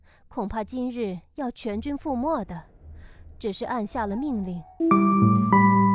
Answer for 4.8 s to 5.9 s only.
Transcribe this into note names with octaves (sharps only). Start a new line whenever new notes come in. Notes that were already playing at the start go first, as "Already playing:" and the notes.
Already playing: E4
G3 D6
A2
G3 B5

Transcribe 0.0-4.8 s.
恐怕今日要全军覆没的，只是按下了命令。